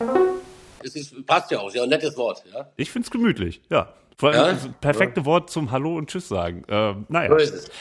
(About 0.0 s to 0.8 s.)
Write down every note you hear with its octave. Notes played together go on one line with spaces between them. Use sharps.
A#3
C4
F#4